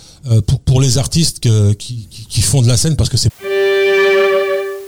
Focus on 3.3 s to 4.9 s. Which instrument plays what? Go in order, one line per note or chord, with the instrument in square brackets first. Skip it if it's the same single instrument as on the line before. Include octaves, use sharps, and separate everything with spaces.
[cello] G4 D5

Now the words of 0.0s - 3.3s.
pour, pour les artistes que- qui, qui, qui font de la scène, parce que c'est